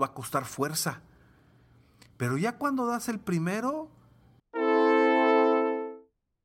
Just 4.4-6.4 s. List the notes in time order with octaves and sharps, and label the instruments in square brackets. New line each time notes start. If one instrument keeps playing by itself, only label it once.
[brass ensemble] C4 E4 A4